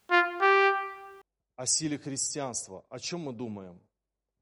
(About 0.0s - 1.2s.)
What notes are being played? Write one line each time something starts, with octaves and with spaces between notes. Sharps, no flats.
F4
G4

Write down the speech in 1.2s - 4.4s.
о силе христианства, о чем мы думаем?